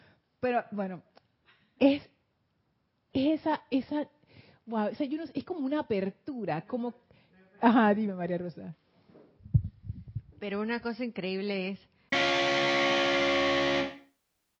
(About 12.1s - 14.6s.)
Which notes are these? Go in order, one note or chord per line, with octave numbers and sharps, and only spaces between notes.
C#4 F4